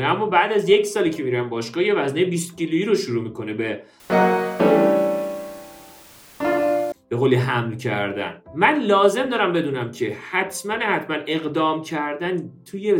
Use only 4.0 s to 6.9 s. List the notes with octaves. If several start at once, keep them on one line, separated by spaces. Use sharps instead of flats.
F#3 A#3 D#5 F#5
E3 G3 A3 C#4 D4
D4 F4